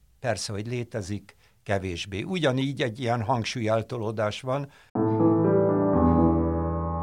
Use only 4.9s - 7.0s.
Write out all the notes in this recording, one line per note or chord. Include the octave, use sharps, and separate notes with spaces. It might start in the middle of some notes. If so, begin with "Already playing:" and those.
A2
E3
G3
D4
E2
E3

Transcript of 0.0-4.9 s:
persze, hogy létezik, kevésbé. Ugyanígy egy ilyen hangsúlyeltolódás van,